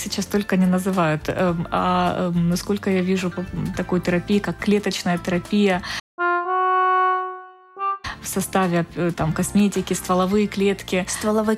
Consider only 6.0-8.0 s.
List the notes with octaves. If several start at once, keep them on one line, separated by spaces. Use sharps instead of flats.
F4
F#4
G4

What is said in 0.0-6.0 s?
сейчас только не называют. Эм, а эм, насколько я вижу такой терапии, как клеточная терапия